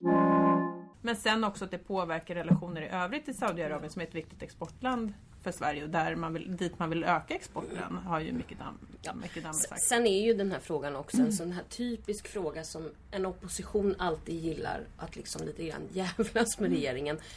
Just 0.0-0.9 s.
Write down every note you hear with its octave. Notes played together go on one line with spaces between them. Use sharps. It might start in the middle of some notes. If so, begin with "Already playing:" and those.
F3 G3 G#3 C#4 F4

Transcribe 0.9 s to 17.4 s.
Men sen också att det påverkar relationer i övrigt i Saudiarabien som är ett viktigt exportland för Sverige och där man vill, dit man vill öka exporten har ju mycket damm, Ja. mycket damm sagt. Sen är ju den här frågan också en sån här typisk fråga som en opposition alltid gillar att liksom lite grann jävlas med regeringen.